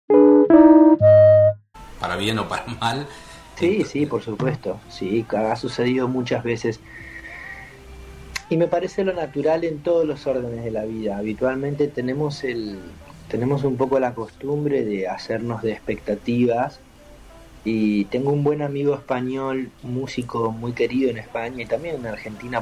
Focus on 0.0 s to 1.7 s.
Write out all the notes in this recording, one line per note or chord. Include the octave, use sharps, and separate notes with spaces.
D4 G#4 B4
D#4 E4 D5
G#2 D#5